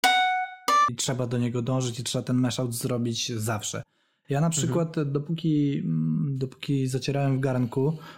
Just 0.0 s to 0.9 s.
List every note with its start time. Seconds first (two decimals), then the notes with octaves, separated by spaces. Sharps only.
0.04 F#5
0.68 D5